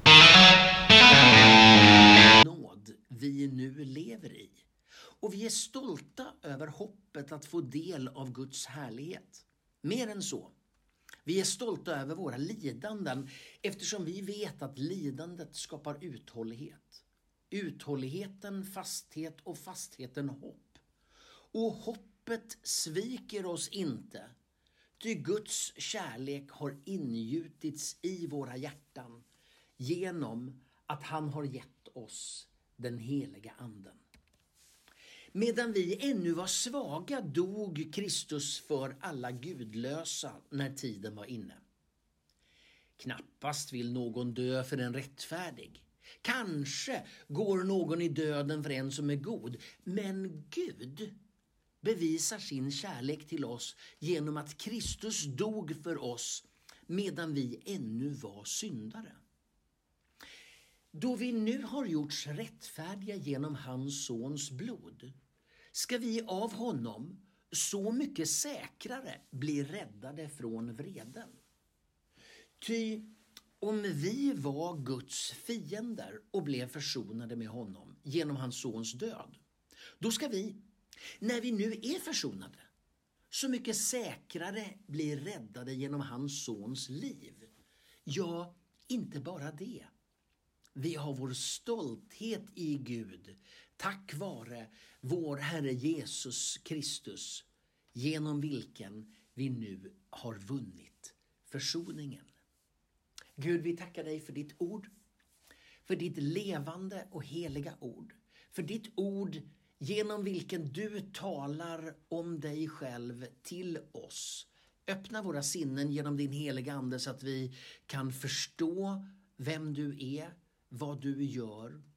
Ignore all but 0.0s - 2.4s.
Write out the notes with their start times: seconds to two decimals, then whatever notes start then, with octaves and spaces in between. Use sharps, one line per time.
0.07 D#3
0.20 E3
0.34 F#3
0.90 A3
1.00 B3
1.12 C#3
1.22 B2
1.32 A2
1.75 G#2
2.16 A2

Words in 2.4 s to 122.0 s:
nåd vi nu lever i. Och vi är stolta över hoppet att få del av Guds härlighet. Mer än så. Vi är stolta över våra lidanden eftersom vi vet att lidandet skapar uthållighet. Uthålligheten fasthet och fastheten hopp. Och hoppet sviker oss inte, ty Guds kärlek har ingjutits i våra hjärtan genom att han har gett oss den heliga Anden. Medan vi ännu var svaga dog Kristus för alla gudlösa när tiden var inne. Knappast vill någon dö för en rättfärdig. Kanske går någon i döden för en som är god. Men Gud bevisar sin kärlek till oss genom att Kristus dog för oss medan vi ännu var syndare. Då vi nu har gjorts rättfärdiga genom hans sons blod ska vi av honom så mycket säkrare bli räddade från vreden. Ty om vi var Guds fiender och blev försonade med honom genom hans sons död, då ska vi, när vi nu är försonade, så mycket säkrare bli räddade genom hans sons liv. Ja, inte bara det. Vi har vår stolthet i Gud tack vare vår Herre Jesus Kristus genom vilken vi nu har vunnit försoningen. Gud, vi tackar dig för ditt ord, för ditt levande och heliga ord, för ditt ord genom vilken du talar om dig själv till oss. Öppna våra sinnen genom din heliga Ande så att vi kan förstå vem du är, vad du gör